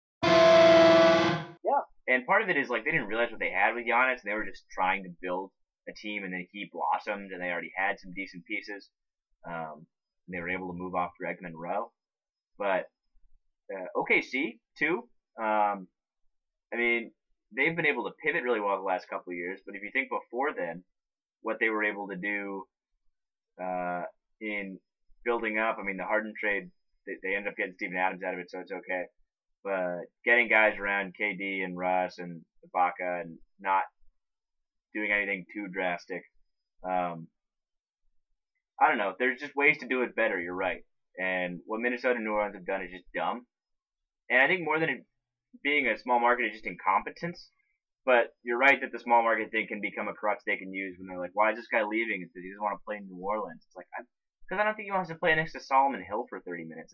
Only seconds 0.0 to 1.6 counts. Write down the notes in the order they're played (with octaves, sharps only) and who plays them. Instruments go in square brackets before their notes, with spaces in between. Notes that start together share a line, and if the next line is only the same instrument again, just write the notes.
[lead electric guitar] E3 F4 [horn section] E4 E5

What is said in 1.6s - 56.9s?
Yeah. And part of it is like they didn't realize what they had with Giannis, and they were just trying to build a team, and then he blossomed, and they already had some decent pieces. Um, they were able to move off Greg Monroe, but uh, OKC too. Um, I mean, they've been able to pivot really well the last couple of years. But if you think before then, what they were able to do uh, in building up, I mean, the Harden trade, they, they ended up getting Steven Adams out of it, so it's okay. But getting guys around KD and Russ and Ibaka and not doing anything too drastic. Um, I don't know. There's just ways to do it better. You're right. And what Minnesota and New Orleans have done is just dumb. And I think more than being a small market is just incompetence. But you're right that the small market thing can become a crutch they can use when they're like, why is this guy leaving? It's because he doesn't want to play in New Orleans. It's like, because I, don't think he wants to play next to Solomon Hill for 30 minutes